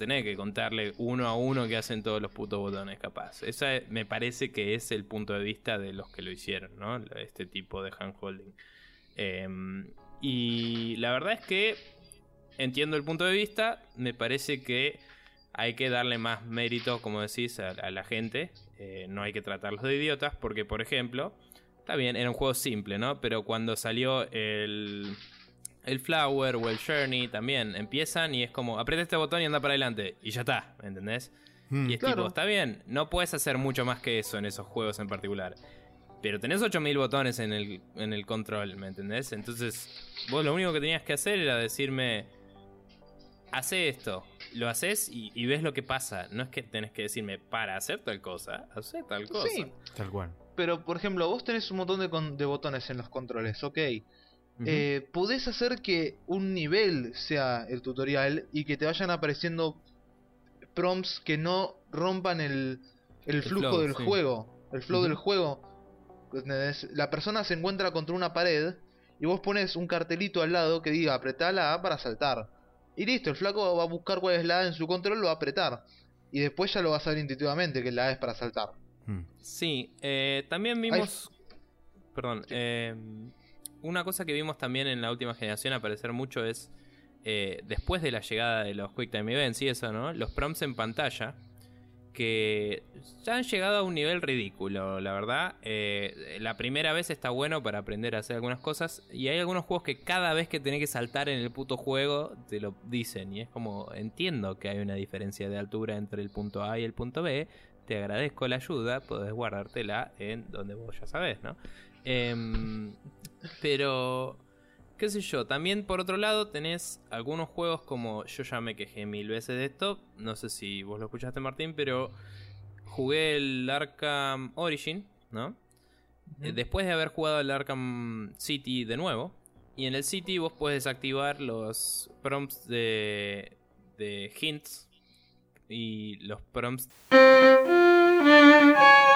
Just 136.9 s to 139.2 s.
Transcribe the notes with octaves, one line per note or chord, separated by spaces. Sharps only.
C4
F4
D4
C#5 G#5